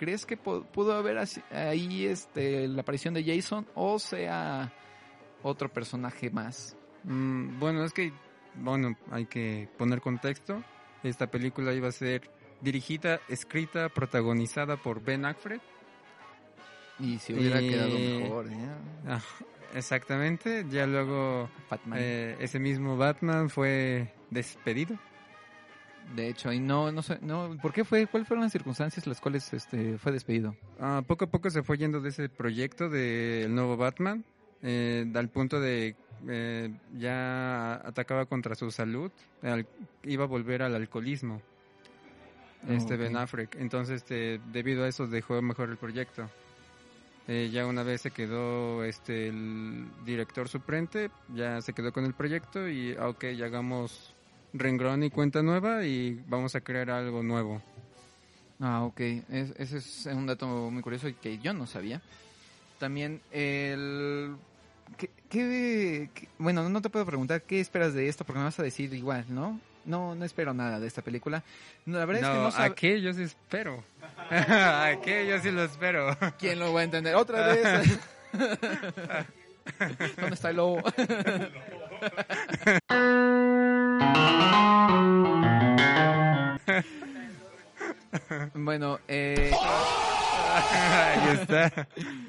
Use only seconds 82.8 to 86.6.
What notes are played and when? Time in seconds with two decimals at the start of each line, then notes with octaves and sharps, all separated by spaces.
82.91 B3
84.01 C#3
84.15 D#3
84.27 E3
84.40 F#3
84.52 G#3
84.89 F#3
85.25 E3
85.43 A#2
85.61 B2
85.78 C#3
85.96 D#3
86.14 D#3
86.32 C#3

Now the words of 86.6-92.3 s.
bueno, eh... Ahí está.